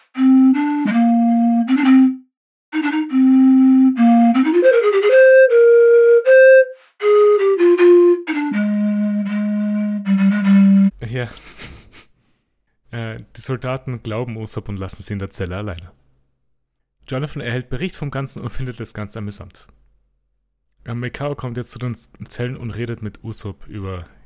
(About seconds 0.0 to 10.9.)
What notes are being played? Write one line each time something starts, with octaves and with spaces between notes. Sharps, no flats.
C4
D4
G#3
A#3
C4
D4
C4
D#4
D4
D#4
C4
A#3
C4
D#4
F4
C5
A#4
G#4
G4
G#4
C5
A#4
C5
G#4
G4
F4
F4
D#4
D4
G#3
G3
G#3
G3
G3
G#3
G3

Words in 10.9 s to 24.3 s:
Ja. Äh, die Soldaten glauben Usopp und lassen sie in der Zelle alleine. Jonathan erhält Bericht vom Ganzen und findet das ganz amüsant. Mikao kommt jetzt zu den Zellen und redet mit Usopp über